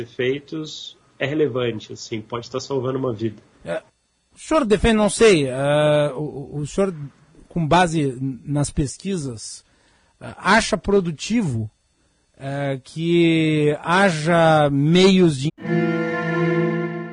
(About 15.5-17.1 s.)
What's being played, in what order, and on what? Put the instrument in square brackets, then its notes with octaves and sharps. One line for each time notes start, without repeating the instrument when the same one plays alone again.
[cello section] E3 A3 F4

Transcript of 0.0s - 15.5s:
efeitos é relevante, assim, pode estar salvando uma vida. É, o senhor defende, não sei, uh, o, o senhor, com base nas pesquisas, acha produtivo é, que haja meios de